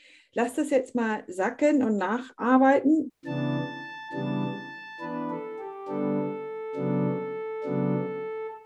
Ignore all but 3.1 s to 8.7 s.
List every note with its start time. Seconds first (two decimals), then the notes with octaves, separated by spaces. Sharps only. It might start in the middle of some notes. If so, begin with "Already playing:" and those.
3.25 C#3 E3 B3 D4 A5
4.12 C#3 E3 G3 B3 D4 A5
5.00 E3 B3 D4 B4
5.30 A4
5.59 G4
5.88 D3 G3 B3 D4 A4
6.76 C#3 F#3 B3 D4
7.63 C#3 F#3 B3 D4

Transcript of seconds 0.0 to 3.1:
Lass das jetzt mal sacken und nacharbeiten.